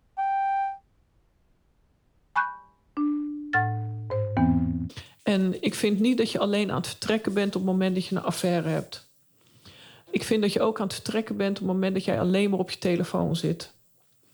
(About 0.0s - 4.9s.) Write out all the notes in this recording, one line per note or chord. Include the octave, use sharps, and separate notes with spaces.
G5
G#5 B5 C#6 F#6 G6
D4
A2 F#5 F6 A6
G#2 C5
E2 E3 B3 C4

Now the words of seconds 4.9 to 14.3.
En ik vind niet dat je alleen aan het vertrekken bent op het moment dat je een affaire hebt. Ik vind dat je ook aan het vertrekken bent op het moment dat jij alleen maar op je telefoon zit.